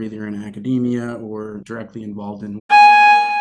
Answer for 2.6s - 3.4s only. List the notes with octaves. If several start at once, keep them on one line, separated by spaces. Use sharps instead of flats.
G#5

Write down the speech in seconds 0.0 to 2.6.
either in academia or directly involved in